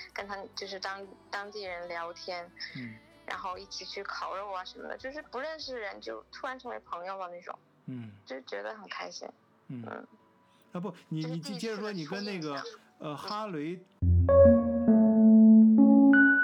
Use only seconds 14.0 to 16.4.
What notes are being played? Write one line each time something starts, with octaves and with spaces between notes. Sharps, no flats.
F2
C#5
A#3
A3
C#4
F#6